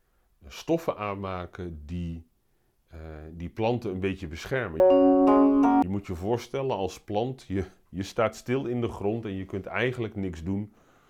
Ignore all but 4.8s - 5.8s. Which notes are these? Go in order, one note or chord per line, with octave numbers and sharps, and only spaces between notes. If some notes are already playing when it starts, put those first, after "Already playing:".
Already playing: F#3 F#5
C#4
G#3 C#4
A#3 F#5